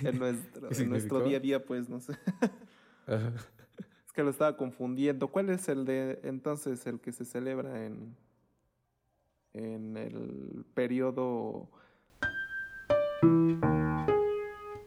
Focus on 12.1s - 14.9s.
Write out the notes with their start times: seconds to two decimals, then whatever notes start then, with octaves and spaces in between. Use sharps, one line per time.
12.23 G6
12.90 D5
13.22 E3
13.63 D#2
14.08 G#4